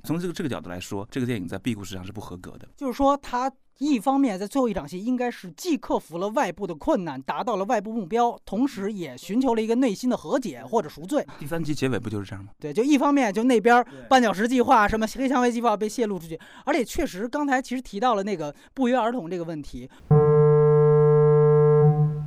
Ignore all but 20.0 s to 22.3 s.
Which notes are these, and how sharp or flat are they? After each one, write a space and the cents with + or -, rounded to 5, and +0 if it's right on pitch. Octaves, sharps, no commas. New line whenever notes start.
D3 +30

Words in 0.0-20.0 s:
从这个这个角度来说，这个电影在 B 故事上是不合格的。就是说它。一方面，在最后一场戏，应该是既克服了外部的困难，达到了外部目标，同时也寻求了一个内心的和解或者赎罪。第三集结尾不就是这样吗？对，就一方面，就那边绊脚石计划、什么黑蔷薇计划被泄露出去，而且确实，刚才其实提到了那个不约而同这个问题。